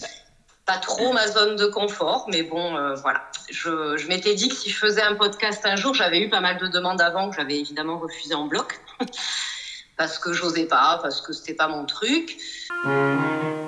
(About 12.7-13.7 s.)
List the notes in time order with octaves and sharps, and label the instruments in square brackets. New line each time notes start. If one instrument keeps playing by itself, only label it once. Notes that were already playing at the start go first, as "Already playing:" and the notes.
Already playing: [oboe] F4
[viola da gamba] C#3
D#3